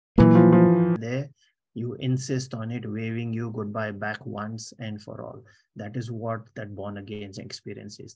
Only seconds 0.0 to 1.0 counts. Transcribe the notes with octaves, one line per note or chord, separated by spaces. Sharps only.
A#2 E3 F#3 A#3
F3
F3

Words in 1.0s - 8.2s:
there, you insist on it waving you goodbye back once and for all. That is what that born again experience is.